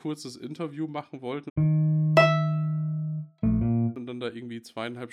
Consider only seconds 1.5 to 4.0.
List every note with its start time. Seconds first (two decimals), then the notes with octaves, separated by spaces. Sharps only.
1.57 D#3
2.17 E5
3.43 A#1 A3
3.61 A#2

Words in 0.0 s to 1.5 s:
kurzes Interview machen wollten